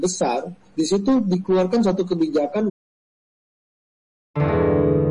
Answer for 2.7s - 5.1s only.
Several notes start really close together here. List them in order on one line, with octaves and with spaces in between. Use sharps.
D3 E2 G2 G#3 B2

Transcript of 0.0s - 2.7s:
besar, di situ dikeluarkan satu kebijakan